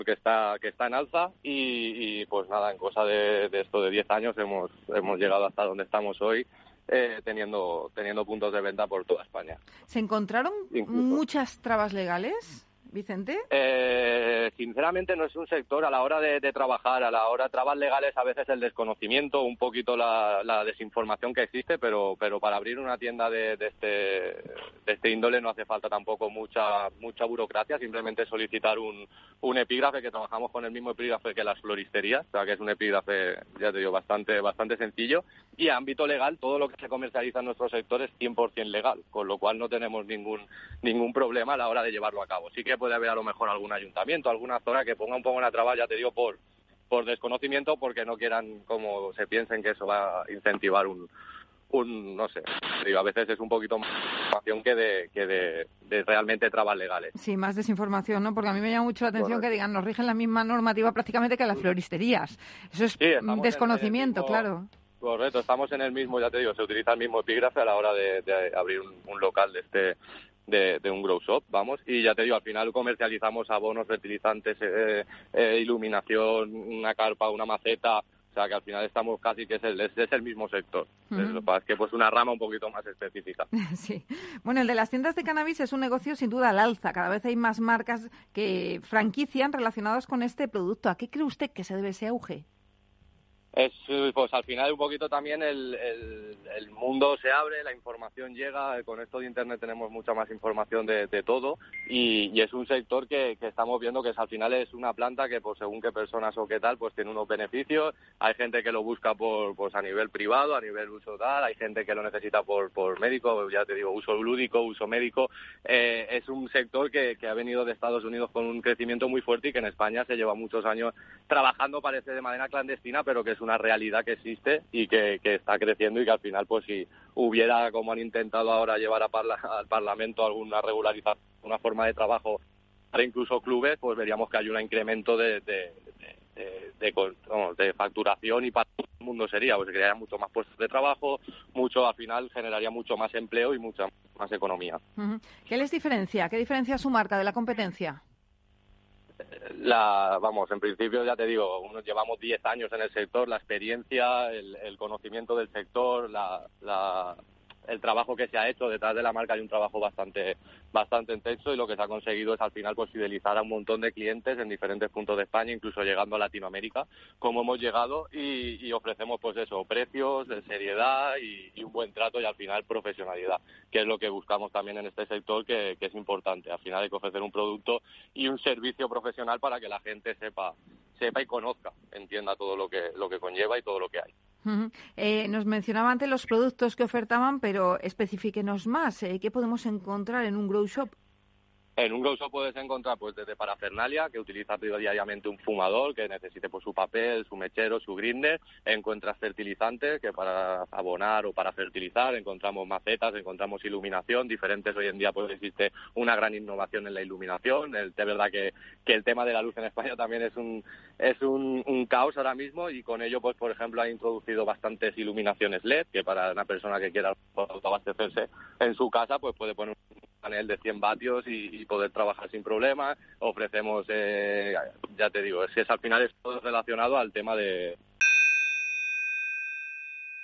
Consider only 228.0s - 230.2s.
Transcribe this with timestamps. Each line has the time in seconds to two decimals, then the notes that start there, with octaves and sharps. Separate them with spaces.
228.01 G6 D#7 E7